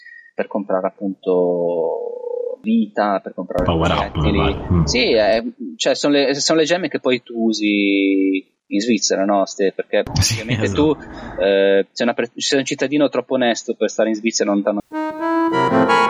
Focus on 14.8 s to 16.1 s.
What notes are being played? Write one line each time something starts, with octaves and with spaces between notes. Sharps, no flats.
D#4
E4
C3 F#3 A#4 B5
A2 F3 A3 C4
A#4 G#5 B5 C#6 F6